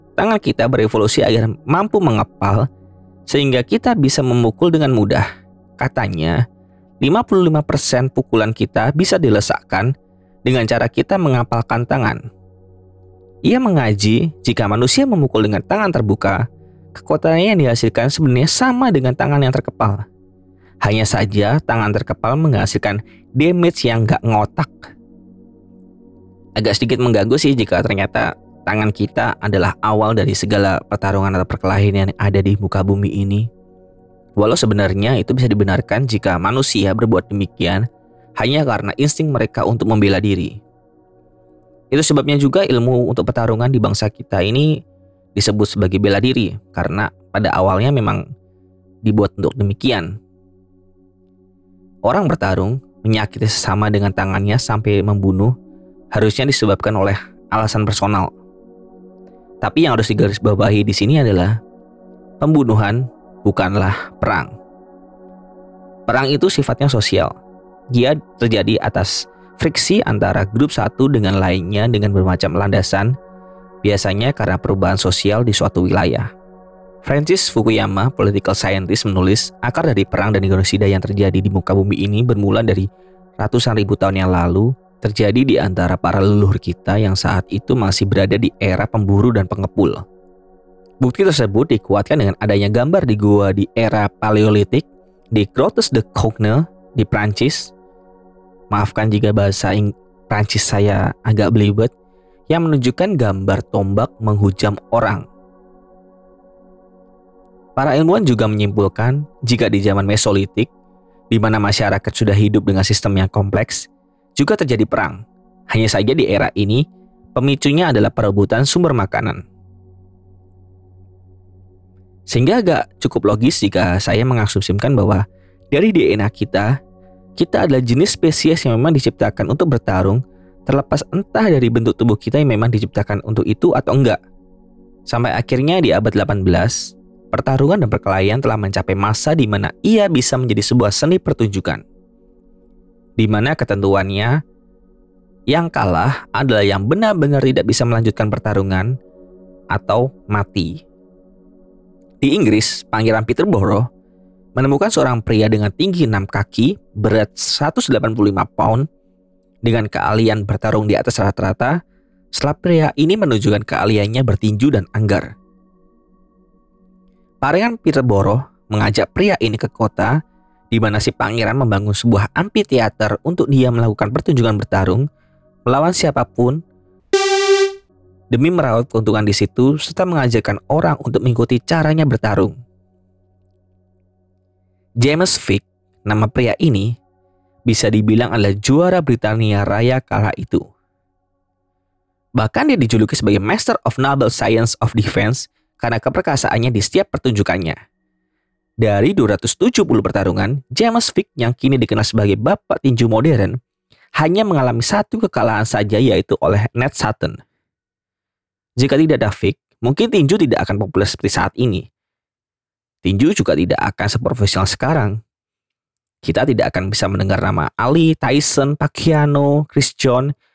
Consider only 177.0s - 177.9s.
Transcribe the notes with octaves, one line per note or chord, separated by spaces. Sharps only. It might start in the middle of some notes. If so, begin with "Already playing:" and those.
G4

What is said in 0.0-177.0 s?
tangan kita berevolusi agar mampu mengepal sehingga kita bisa memukul dengan mudah. Katanya, 55% pukulan kita bisa dilesakkan dengan cara kita mengapalkan tangan. Ia mengaji jika manusia memukul dengan tangan terbuka, kekuatannya yang dihasilkan sebenarnya sama dengan tangan yang terkepal. Hanya saja tangan terkepal menghasilkan damage yang gak ngotak. Agak sedikit mengganggu sih jika ternyata tangan kita adalah awal dari segala pertarungan atau perkelahian yang ada di muka bumi ini. Walau sebenarnya itu bisa dibenarkan jika manusia berbuat demikian hanya karena insting mereka untuk membela diri. Itu sebabnya juga ilmu untuk pertarungan di bangsa kita ini disebut sebagai bela diri karena pada awalnya memang dibuat untuk demikian. Orang bertarung menyakiti sesama dengan tangannya sampai membunuh harusnya disebabkan oleh alasan personal tapi yang harus digarisbawahi di sini adalah pembunuhan bukanlah perang. Perang itu sifatnya sosial. Dia terjadi atas friksi antara grup satu dengan lainnya dengan bermacam landasan, biasanya karena perubahan sosial di suatu wilayah. Francis Fukuyama, political scientist, menulis akar dari perang dan genosida yang terjadi di muka bumi ini bermula dari ratusan ribu tahun yang lalu terjadi di antara para leluhur kita yang saat itu masih berada di era pemburu dan pengepul. Bukti tersebut dikuatkan dengan adanya gambar di gua di era Paleolitik di Grottes de Cogne di Prancis. Maafkan jika bahasa Ing Prancis saya agak belibet yang menunjukkan gambar tombak menghujam orang. Para ilmuwan juga menyimpulkan jika di zaman Mesolitik, di mana masyarakat sudah hidup dengan sistem yang kompleks, juga terjadi perang. Hanya saja di era ini, pemicunya adalah perebutan sumber makanan. Sehingga agak cukup logis jika saya mengasumsikan bahwa dari DNA kita, kita adalah jenis spesies yang memang diciptakan untuk bertarung, terlepas entah dari bentuk tubuh kita yang memang diciptakan untuk itu atau enggak. Sampai akhirnya di abad 18, pertarungan dan perkelahian telah mencapai masa di mana ia bisa menjadi sebuah seni pertunjukan di mana ketentuannya yang kalah adalah yang benar-benar tidak bisa melanjutkan pertarungan atau mati. Di Inggris, Pangeran Peterborough menemukan seorang pria dengan tinggi 6 kaki, berat 185 pound, dengan keahlian bertarung di atas rata-rata, setelah pria ini menunjukkan keahliannya bertinju dan anggar. Pangeran Peterborough mengajak pria ini ke kota di mana si pangeran membangun sebuah amphitheater untuk dia melakukan pertunjukan bertarung melawan siapa pun